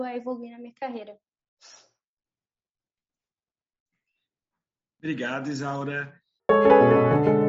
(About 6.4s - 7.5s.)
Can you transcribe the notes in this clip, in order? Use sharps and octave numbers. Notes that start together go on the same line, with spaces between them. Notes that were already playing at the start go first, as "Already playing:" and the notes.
G#3 A4 C#5
C#4 A4
G#4 B4
B2
A4
B2
D3 A4
G#3 A4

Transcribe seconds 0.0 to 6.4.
a evoluir na minha carreira. Obrigado, Isaura.